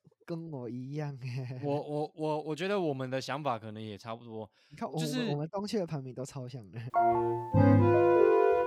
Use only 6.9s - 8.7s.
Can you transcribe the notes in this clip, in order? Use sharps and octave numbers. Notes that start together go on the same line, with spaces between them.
A#2 F5 A#5 C#6
A5
G#2 D#3 B3 C#4 C5
F4 B4
D#5
G4 A4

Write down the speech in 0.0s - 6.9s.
跟我一样哎。我我我我觉得我们的想法可能也差不多。你看，就是我们东区的排名都超像的。